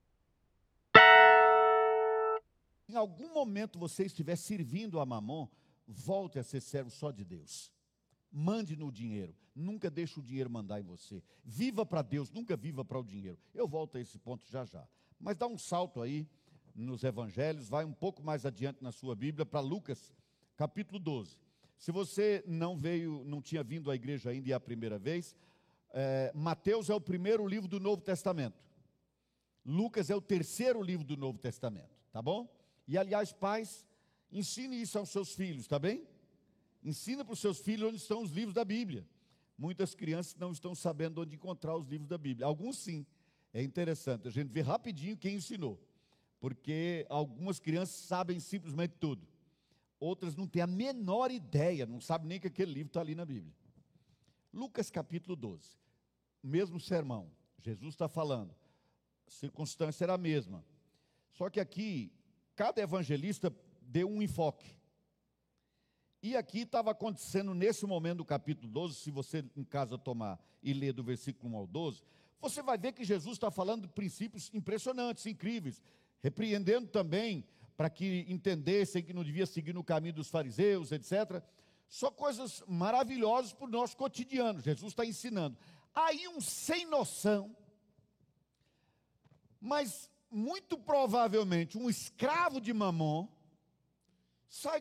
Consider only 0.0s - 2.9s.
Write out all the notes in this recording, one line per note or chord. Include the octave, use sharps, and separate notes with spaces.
A4 E5 F#5 A#5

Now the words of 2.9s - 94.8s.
em algum momento você estiver servindo a mamon, volte a ser servo só de Deus. Mande no dinheiro, nunca deixe o dinheiro mandar em você. Viva para Deus, nunca viva para o dinheiro. Eu volto a esse ponto já já. Mas dá um salto aí nos evangelhos, vai um pouco mais adiante na sua Bíblia para Lucas, capítulo 12. Se você não veio, não tinha vindo à igreja ainda e é a primeira vez, é, Mateus é o primeiro livro do Novo Testamento. Lucas é o terceiro livro do Novo Testamento, tá bom? E aliás, pais, ensine isso aos seus filhos, tá bem? Ensina para os seus filhos onde estão os livros da Bíblia. Muitas crianças não estão sabendo onde encontrar os livros da Bíblia. Alguns sim. É interessante, a gente vê rapidinho quem ensinou. Porque algumas crianças sabem simplesmente tudo. Outras não têm a menor ideia, não sabem nem que aquele livro está ali na Bíblia. Lucas capítulo 12. Mesmo sermão. Jesus está falando a circunstância era a mesma. Só que aqui, cada evangelista deu um enfoque. E aqui estava acontecendo nesse momento do capítulo 12, se você em casa tomar e ler do versículo 1 ao 12, você vai ver que Jesus está falando de princípios impressionantes, incríveis, repreendendo também para que entendessem que não devia seguir no caminho dos fariseus, etc. Só coisas maravilhosas para o nosso cotidiano. Jesus está ensinando. Aí um sem noção, mas muito provavelmente um escravo de Mamon sai